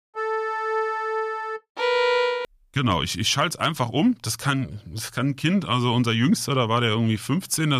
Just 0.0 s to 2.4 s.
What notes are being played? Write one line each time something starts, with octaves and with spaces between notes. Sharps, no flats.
A4
A#4 B4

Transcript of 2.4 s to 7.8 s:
Genau, ich, ich schalte es einfach um. Das kann, das kann ein Kind, also unser Jüngster, da war der irgendwie 15, der